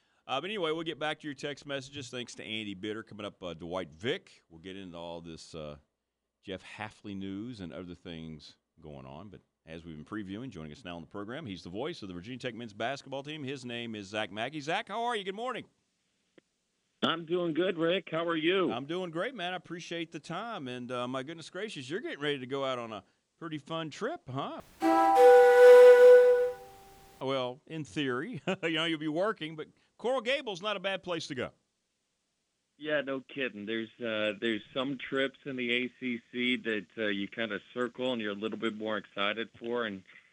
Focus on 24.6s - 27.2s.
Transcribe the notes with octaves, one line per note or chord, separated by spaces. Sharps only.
E4 G4
B4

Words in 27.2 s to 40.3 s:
Well, in theory, you know, you'll be working, but Coral Gables not a bad place to go. Yeah, no kidding. There's uh, there's some trips in the ACC that uh, you kind of circle and you're a little bit more excited for, and